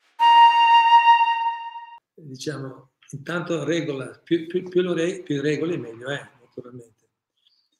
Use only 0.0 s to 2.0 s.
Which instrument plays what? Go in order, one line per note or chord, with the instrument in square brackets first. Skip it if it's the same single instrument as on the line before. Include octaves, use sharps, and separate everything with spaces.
[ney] A#5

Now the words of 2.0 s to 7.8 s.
diciamo, intanto regola, più, più, più, lo re, più regole meglio è, naturalmente.